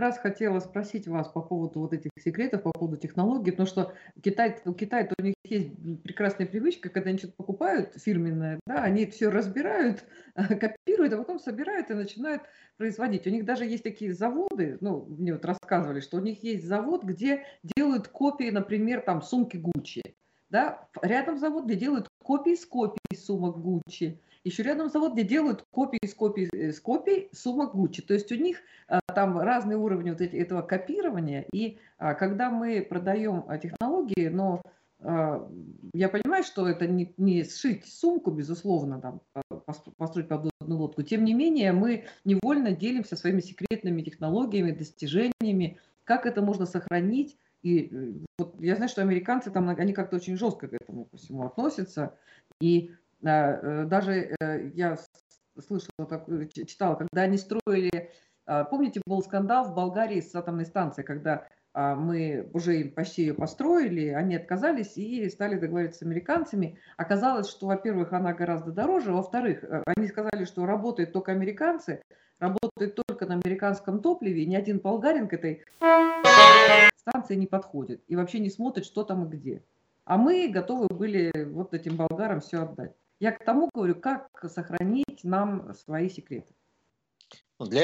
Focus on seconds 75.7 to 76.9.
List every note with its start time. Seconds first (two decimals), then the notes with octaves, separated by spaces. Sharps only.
75.82 E4
76.24 B3 C#5
76.37 G#3
76.46 A3
76.68 G#3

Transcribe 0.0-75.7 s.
раз хотела спросить вас по поводу вот этих секретов, по поводу технологий, потому что Китай, у Китая у них есть прекрасная привычка, когда они что-то покупают фирменное, да, они все разбирают, копируют, а потом собирают и начинают производить. У них даже есть такие заводы, ну, мне вот рассказывали, что у них есть завод, где делают копии, например, там сумки Гуччи, да, рядом завод, где делают копии с копий сумок Гуччи, еще рядом завод, где делают копии с копий э, с копий сумок Гуччи. То есть у них а, там разные уровни вот этого копирования. И а, когда мы продаем а, технологии, но а, я понимаю, что это не, не сшить сумку, безусловно, там, построить подводную лодку. Тем не менее, мы невольно делимся своими секретными технологиями, достижениями, как это можно сохранить. И э, вот я знаю, что американцы там, они как-то очень жестко к этому ко всему относятся. И Э, даже э, я слышала, читала, когда они строили, а, помните, был скандал в Болгарии с атомной станцией, когда мы уже почти ее построили, они отказались и стали договариваться с американцами. Оказалось, что, во-первых, она гораздо дороже, во-вторых, э, они сказали, что работают только американцы, работают только на американском топливе, ни один болгарин к этой